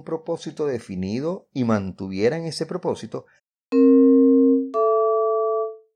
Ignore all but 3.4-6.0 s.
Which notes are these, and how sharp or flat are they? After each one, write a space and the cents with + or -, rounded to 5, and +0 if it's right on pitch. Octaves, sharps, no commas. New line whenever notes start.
C4 +30 A#4 +0
A4 +0 E5 +25 D6 -30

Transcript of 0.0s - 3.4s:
propósito definido y mantuvieran ese propósito